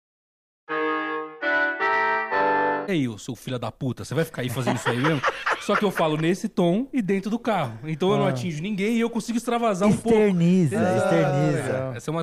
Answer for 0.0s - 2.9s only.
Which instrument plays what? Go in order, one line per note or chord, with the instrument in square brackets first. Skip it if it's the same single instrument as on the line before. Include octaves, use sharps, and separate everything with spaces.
[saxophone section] D#3 [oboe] G#4
[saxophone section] D4 E4 [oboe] F#4
[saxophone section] A3 E4 G4 [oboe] A#5
[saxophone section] E2 G2 D3 [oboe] A5